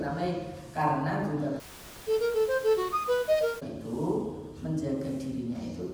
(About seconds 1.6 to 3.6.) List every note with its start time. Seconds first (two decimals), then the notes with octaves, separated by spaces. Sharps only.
2.07 A4
2.20 A#4
2.33 A4
2.47 C5
2.63 A4
2.76 F#4
2.92 D#6
3.07 B4
3.27 D#5
3.42 A#4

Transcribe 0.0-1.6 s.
dinamai karena zubab